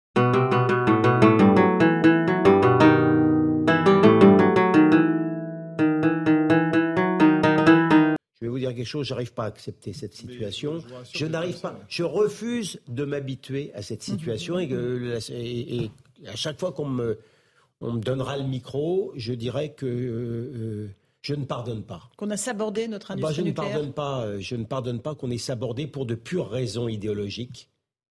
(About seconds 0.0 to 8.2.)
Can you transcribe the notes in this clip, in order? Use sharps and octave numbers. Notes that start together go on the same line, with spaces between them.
B2 B3
C3 C4
B2 B3
B2 B3
A2 A3
B2 B3
A2 A3
G2 G3
F#3
E3
E3
F#3
G2 G3
B2 B3
D#3 D#4
E3 E4
G3 G4
A2 A3
G2 G3
F#3
F#3
D#3
E3
D#3
E3
D#3
E3
E3
F#3
D#3 D#4
D#3 D#4
D#4
E3 E4
D#3 D#4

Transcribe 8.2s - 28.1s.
Je vais vous dire quelque chose, j'arrive pas à accepter cette situation. Je, n'arrive pas, je refuse de m'habituer à cette situation et, à chaque fois qu'on me, on me donnera le micro, je dirais que euh, je ne pardonne pas. Qu'on a sabordé notre industrie bah, je Ne pardonne pas, euh, je ne pardonne pas qu'on ait sabordé pour de pures raisons idéologiques,